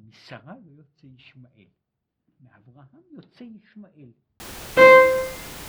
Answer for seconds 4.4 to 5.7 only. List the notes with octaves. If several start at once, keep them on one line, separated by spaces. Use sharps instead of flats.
C5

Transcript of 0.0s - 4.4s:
משרה לא יוצא ישמעאל. מאברהם יוצא ישמעאל.